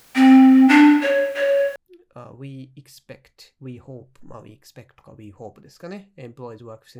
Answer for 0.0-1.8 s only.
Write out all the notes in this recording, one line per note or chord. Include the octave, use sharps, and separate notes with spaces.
C4
D4
C#5
C#5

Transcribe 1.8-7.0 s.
uh, we expect, we hope, まあ we expect とか we hope ですかね。employees work